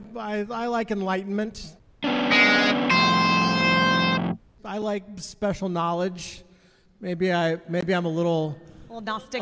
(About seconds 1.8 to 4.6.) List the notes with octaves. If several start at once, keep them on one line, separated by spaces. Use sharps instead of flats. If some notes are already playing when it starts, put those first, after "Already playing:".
B3 C#4 D4
G#3
F2 A2 C5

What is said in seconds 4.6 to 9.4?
I like special knowledge. Maybe, I, maybe I'm a little, a little, Gnostic.